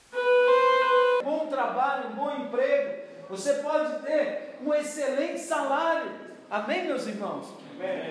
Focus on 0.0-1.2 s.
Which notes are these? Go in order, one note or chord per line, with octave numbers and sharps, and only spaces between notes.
B4
C5
B4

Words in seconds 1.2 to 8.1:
bom trabalho, um bom emprego, você pode ter um excelente salário. Amém, meus irmãos? Amém.